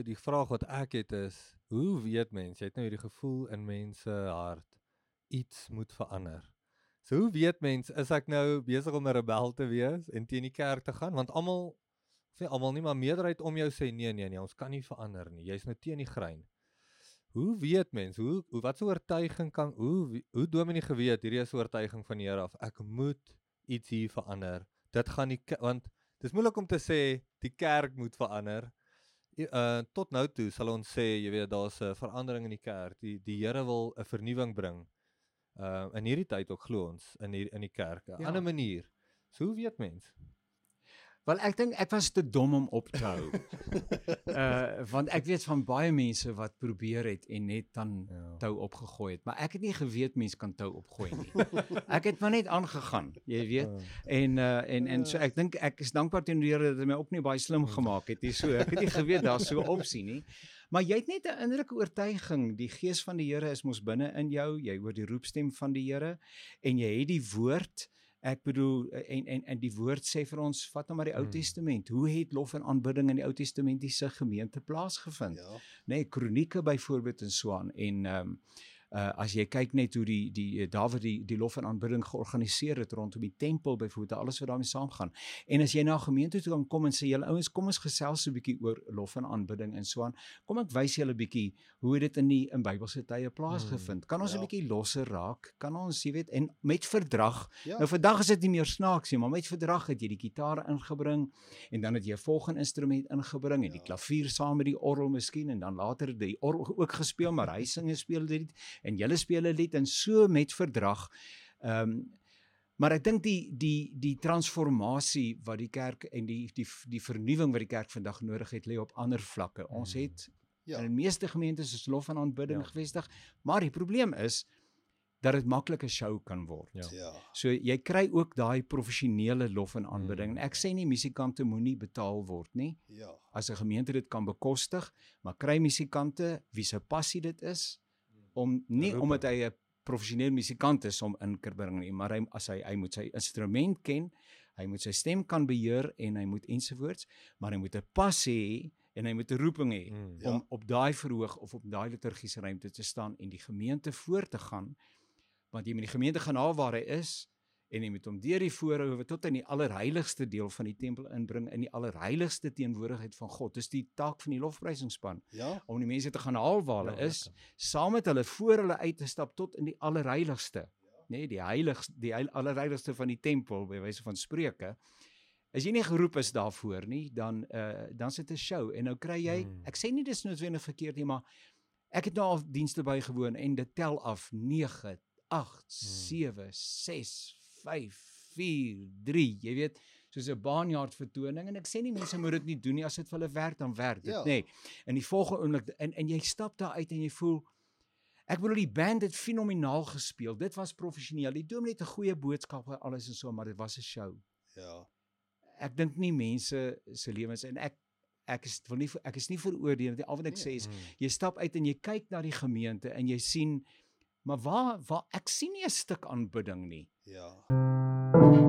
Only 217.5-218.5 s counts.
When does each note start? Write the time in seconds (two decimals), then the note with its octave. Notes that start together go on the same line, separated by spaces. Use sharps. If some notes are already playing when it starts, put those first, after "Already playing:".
Already playing: C3
218.14 E3
218.20 B2 D3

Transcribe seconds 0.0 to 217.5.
die vraag wat ek het is, hoe weet mens, jy het nou hierdie gevoel in mense hart iets moet verander. So hoe weet mens is ek nou besig om 'n rebel te wees en teen die kerk te gaan want almal of nie almal nie maar meerderheid om jou sê nee nee nee, ons kan nie verander nie. Jy's nou teen die grein. Hoe weet mens hoe, hoe wat so oortuiging kan hoe hoe Dominie geweet hierdie is oortuiging van die Here af. Ek moet iets hier verander. Dit gaan nie want dis moeilik om te sê die kerk moet verander. I- Uh tot nou toe sal ons sê, jy weet, daar's 'n verandering in die kerk. Die die Here wil 'n vernuwing bring. Uh in hierdie tyd ook glo ons in hier in die kerk. 'n Ja. Ander manier. So hoe weet mens? Wel ek dink ek was te dom om op te hou. uh want ek weet van baie mense wat probeer het en net dan Ja. tou opgegooi het, maar ek het nie geweet mense kan tou opgooi nie. ek het maar net aangegaan, jy weet. En uh en en so ek dink ek is dankbaar teenoor die Here dat hy my ook nie baie slim gemaak het nie. So ek het nie geweet daar's so 'n opsie nie. Maar jy het net 'n innerlike oortuiging, die gees van die Here is mos binne in jou. Jy hoor die roepstem van die Here en jy het die woord Ek bedoel en en en die woord sê vir ons vat nou maar die Ou Hmm. Testament. Hoe het lof en aanbidding in die Ou Testamentiese gemeente plaasgevind? Ja. nê nee, kronieke byvoorbeeld in Swaan en ehm um, uh as jy kyk net hoe die die Dawid die die lof en aanbidding georganiseer het rondom die tempel byvoorbeeld alles wat daarmee saamgaan. En as jy na 'n gemeente toe kan kom en sê julle ouens kom ons gesels so 'n bietjie oor lof en aanbidding in Swaan. Kom ek wys julle 'n bietjie hoe dit in die in Bybelse tye plaasgevind. Kan ons 'n Ja. bietjie losser raak? Kan ons, jy weet, en met verdrag. Ja. Nou vandag is dit nie meer snaaks nie, maar met verdrag het jy die gitaar ingebring en dan het jy 'n volgende instrument ingebring en die Ja. klavier saam met die orgel miskien en dan later die orgel ook gespeel, maar hy sing en speel dit en julle speel 'n lied en so met verdrag. Ehm um, maar ek dink die die die transformasie wat die kerk en die die die vernuwing wat die kerk vandag nodig het lê op ander vlakke. Ons Mm. het Ja. in die meeste gemeentes is lof en aanbidding Ja. gevestig, maar die probleem is dat dit maklik 'n show kan word. Ja. Ja. So jy kry ook daai professionele lof en aanbidding. Mm. En ek sê nie musikante moenie betaal word nie. Ja. As 'n gemeente dit kan bekostig, maar kry musikante wie se passie dit is om nie Roeping. omdat hy 'n professionele musikant is om in te bring nie, maar hy as hy hy moet sy instrument ken, hy moet sy stem kan beheer en hy moet ensovoorts, maar hy moet 'n passie hê en hy moet 'n roeping hê Mm. Ja. om op daai verhoog of op daai liturgiese ruimte te staan en die gemeente voor te gaan want jy moet die gemeente gaan haal waar hy is en jy moet hom deur die voorhoewe tot in die allerheiligste deel van die tempel inbring in die allerheiligste teenwoordigheid van God. Dis die taak van die lofprysingspan Ja. om die mense te gaan haal waar hulle Ja, is, saam met hulle voor hulle uit te stap tot in die allerheiligste. Nê, nee, die heiligste die heil- allerheiligste van die tempel by wyse van spreuke. As jy nie geroep is daarvoor nie, dan uh dan sit 'n show en nou kry jy Hmm. ek sê nie dis noodwendig verkeerd nie, maar ek het nou al dienste bygewoon en dit tel af 9 8 7 6 5 4 3 jy weet soos 'n baanjaard vertoning en ek sê nie mense moet dit nie doen nie as dit vir hulle werk dan werk dit Ja. nê nee. in die volgende oomblik en en jy stap daar uit en jy voel ek bedoel die band het fenomenaal gespeel dit was professioneel die dominee het 'n goeie boodskap en alles en so maar dit was 'n show Ja. ek dink nie mense se lewens en ek ek is wil nie ek is nie veroordeel nie al wat ek Nee. sê is jy stap uit en jy kyk na die gemeente en jy sien maar waar waar ek sien nie 'n stuk aanbidding nie Ja.